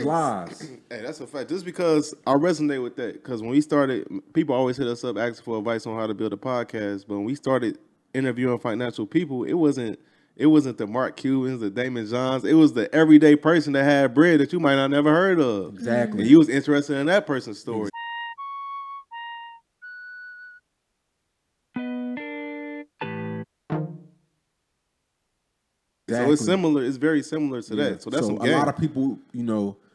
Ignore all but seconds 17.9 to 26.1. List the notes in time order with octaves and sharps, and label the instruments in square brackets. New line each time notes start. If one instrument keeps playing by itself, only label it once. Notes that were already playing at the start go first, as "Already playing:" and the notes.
[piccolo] A#5
C#6
A#5
F#6
[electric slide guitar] B3 B4 D#5
D4 A#4
A2 E3 A#3 G4 B4 A5
[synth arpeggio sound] D3 D#3 F3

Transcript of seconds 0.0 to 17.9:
lives. Hey, that's a fact. Just because I resonate with that, because when we started, people always hit us up asking for advice on how to build a podcast. But when we started interviewing financial people, it wasn't it wasn't the Mark Cubans, the Daymond Johns. It was the everyday person that had bread that you might not never heard of. Exactly. And you was interested in that person's story.